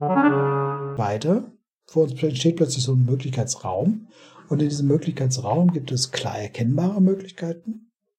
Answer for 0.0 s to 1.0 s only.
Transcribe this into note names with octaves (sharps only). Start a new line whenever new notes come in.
D3
F#3
C#4
D4
C#3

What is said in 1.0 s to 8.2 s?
weiter vor uns entsteht plötzlich so ein Möglichkeitsraum. Und in diesem Möglichkeitsraum gibt es klar erkennbare Möglichkeiten.